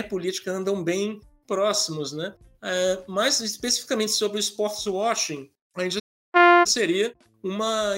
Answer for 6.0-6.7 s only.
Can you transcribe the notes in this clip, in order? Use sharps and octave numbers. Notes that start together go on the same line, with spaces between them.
F4